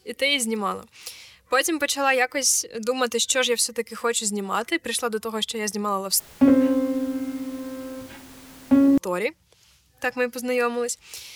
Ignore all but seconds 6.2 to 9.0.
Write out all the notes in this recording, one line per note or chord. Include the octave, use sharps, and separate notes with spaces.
C#4
C4
C#4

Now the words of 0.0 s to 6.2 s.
і те і знімала. Потім почала якось думати, що ж я все-таки хочу знімати. Прийшла до того, що я знімала love